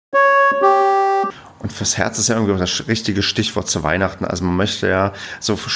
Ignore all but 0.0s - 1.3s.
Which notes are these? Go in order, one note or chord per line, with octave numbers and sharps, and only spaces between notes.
C#5
G4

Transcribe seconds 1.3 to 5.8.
Und fürs Herz ist ja irgendwie das richtige Stichwort zu Weihnachten. Also man möchte ja so